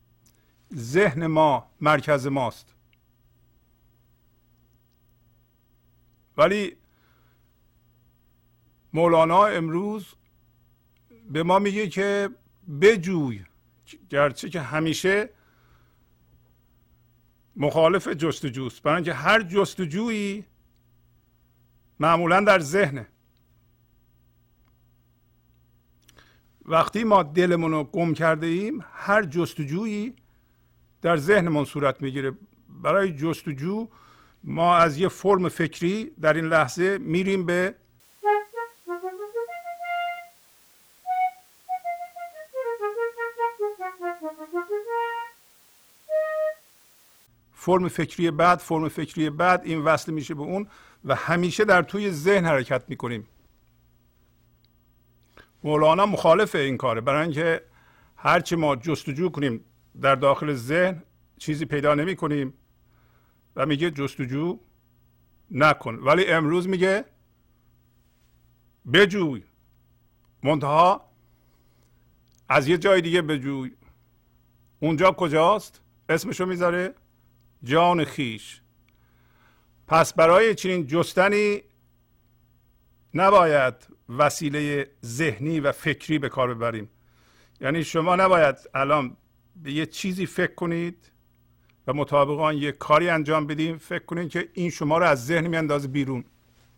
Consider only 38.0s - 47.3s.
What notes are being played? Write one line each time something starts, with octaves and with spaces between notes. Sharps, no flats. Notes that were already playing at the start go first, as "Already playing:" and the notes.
G#4
A#4
F4
F#4
G#4
A#4
F5
F5
F5
F#5
F#5
F5
F5
F5
D#5
C5
A#4
G#4
A#4
A#4
A#4
G#4
F#4
F4
D#4
D#4
F4
G#4
A#4
D#5